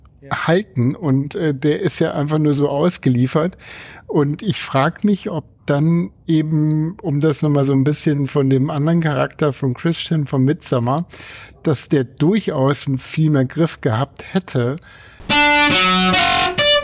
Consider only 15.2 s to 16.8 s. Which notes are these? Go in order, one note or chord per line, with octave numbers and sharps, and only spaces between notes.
D4
F#3
F#4 F5
D5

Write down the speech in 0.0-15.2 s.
ja. halten und äh, der ist ja einfach nur so ausgeliefert. Und ich frage mich, ob dann eben, um das nochmal so ein bisschen von dem anderen Charakter von Christian von Midsummer, dass der durchaus viel mehr Griff gehabt hätte,